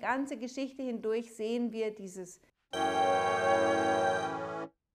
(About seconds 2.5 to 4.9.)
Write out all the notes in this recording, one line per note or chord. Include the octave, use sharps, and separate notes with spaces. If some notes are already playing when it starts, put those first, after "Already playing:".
F#2 A2 E3 C#4 C#5 G5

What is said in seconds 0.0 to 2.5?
ganze Geschichte hindurch sehen wir dieses